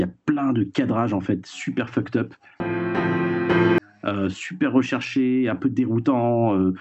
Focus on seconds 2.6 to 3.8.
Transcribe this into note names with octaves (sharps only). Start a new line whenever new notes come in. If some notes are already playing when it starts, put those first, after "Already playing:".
Already playing: A2 F3 C4
A2 F3 C4
A2 F3 C4